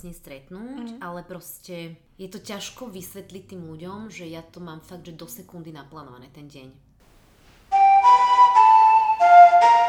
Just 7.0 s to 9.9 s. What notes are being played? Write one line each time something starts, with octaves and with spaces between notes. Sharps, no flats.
G5
B5
A5
F5
A#5